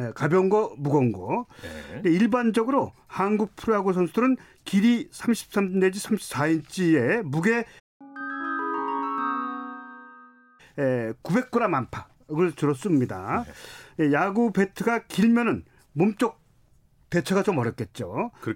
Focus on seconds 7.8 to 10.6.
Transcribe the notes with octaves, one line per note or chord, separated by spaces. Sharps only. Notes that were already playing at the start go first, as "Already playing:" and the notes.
C#4
C#4 D#6 G6
E6 G#6
E4 D#6 G6
G#4 B5 D#6
C#4 A#5 C#6
A#5 C#6
C#4 C#6 E6
B3 D#6 G6
B3